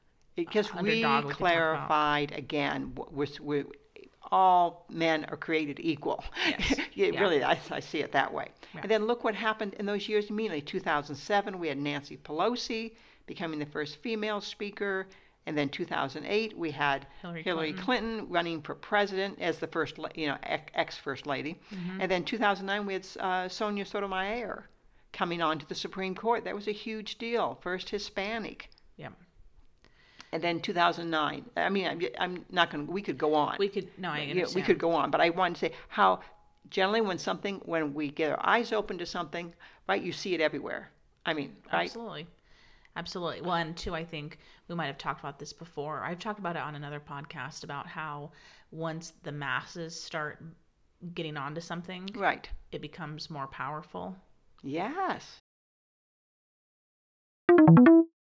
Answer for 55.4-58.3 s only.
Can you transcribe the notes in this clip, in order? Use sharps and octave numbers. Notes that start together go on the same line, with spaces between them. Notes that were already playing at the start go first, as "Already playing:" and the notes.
F4
D#4
E3
B3
E4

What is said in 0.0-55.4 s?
Because Uh, we we could talk about. clarified again, we're, we're, all men are created equal. Yes. Yeah. Really, I, I see it that way. Yeah. And then look what happened in those years immediately. 2007, we had Nancy Pelosi becoming the first female speaker. And then 2008, we had Hillary Hillary Clinton. Clinton running for president as the first, you know, ex first lady. Mm-hmm. And then 2009, we had uh, Sonia Sotomayor coming on to the Supreme Court. That was a huge deal. First Hispanic. Yeah. And then 2009. I mean, I'm, I'm not going to, we could go on. We could. No, I understand. we could go on, but I wanted to say how generally when something, when we get our eyes open to something, right, you see it everywhere. I mean, right? Absolutely. Absolutely. Well, and two, I think we might have talked about this before. I've talked about it on another podcast about how once the masses start getting onto something, Right. it becomes more powerful. Yes.